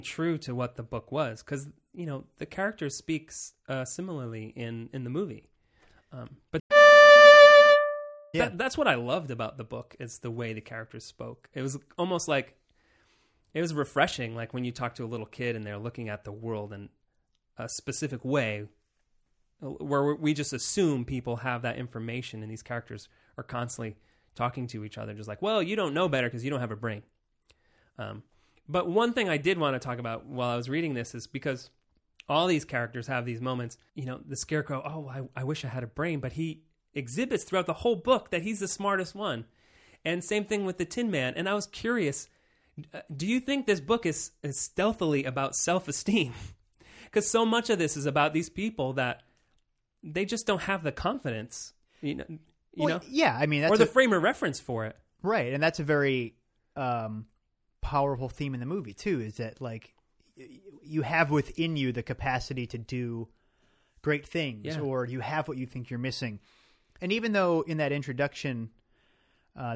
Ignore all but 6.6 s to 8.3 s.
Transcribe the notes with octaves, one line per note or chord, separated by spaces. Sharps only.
D5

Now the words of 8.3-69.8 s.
Yeah. that, that's what I loved about the book is the way the characters spoke. It was almost like it was refreshing, like when you talk to a little kid and they're looking at the world in a specific way, where we just assume people have that information, and these characters are constantly talking to each other, just like, "Well, you don't know better because you don't have a brain." Um, but one thing I did want to talk about while I was reading this is because all these characters have these moments. You know, the scarecrow, oh, I, I wish I had a brain, but he exhibits throughout the whole book that he's the smartest one. And same thing with the Tin Man. And I was curious uh, do you think this book is, is stealthily about self esteem? Because so much of this is about these people that they just don't have the confidence, you know, you Well, know, yeah, I mean that's or the a- frame of reference for it. Right, and that's a very um, powerful theme in the movie too. Is that like you have within you the capacity to do great things, Yeah. or you have what you think you're missing. And even though in that introduction uh,